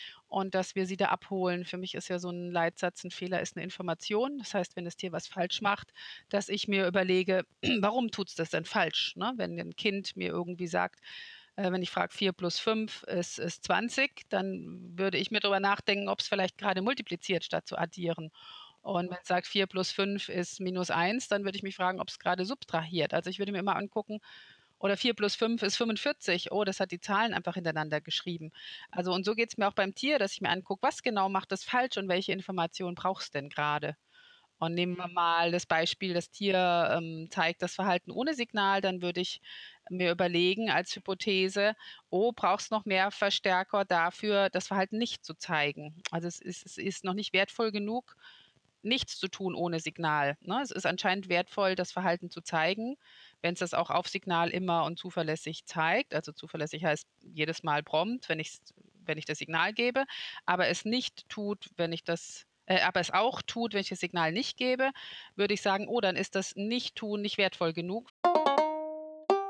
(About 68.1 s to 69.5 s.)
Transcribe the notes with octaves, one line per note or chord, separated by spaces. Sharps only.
F4
D#4
C#4
D#4
G4